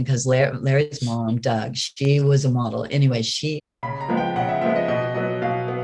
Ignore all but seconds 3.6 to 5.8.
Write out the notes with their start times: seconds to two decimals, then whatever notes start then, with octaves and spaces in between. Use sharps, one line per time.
3.83 C#3 B5
4.01 A#5
4.08 F3 G#3 B3
4.17 G5
4.36 C#3 F#5
4.49 E5
4.61 F3 G#3 B3 E5
4.76 D#5
4.88 B2 D#5
5.14 F#3 B3 D#5
5.42 B2 F5
5.68 B3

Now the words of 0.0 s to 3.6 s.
because Larry, Larry's mom, Doug, she was a model. Anyway, she